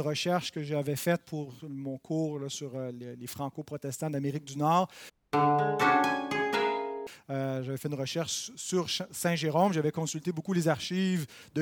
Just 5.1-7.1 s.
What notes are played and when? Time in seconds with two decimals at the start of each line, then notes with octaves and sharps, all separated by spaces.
5.33 D3
5.59 G#3
5.79 C#4 D4 F#4 G4 A4
6.04 G#5
6.31 G#4
6.53 G#4 A#4 B4 E5 F5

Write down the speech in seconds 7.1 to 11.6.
euh, j'avais fait une recherche sur Saint-Jérôme. J'avais consulté beaucoup les archives de